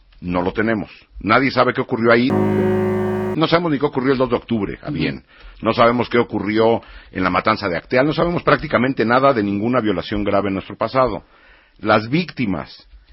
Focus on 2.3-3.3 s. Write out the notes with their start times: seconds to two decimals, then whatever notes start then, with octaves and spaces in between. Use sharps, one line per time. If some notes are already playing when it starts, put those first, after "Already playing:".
Already playing: G#1 G#2 F#3
2.58 F#3